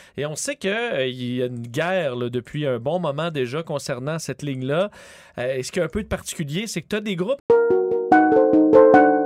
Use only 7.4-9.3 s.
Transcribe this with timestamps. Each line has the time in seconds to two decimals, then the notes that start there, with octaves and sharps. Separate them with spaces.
7.50 A#4
7.70 F#4
7.91 A#4
8.12 D#4 F#5
8.32 A4 C5
8.53 D#4
8.73 A4 C5
8.94 D4 F#5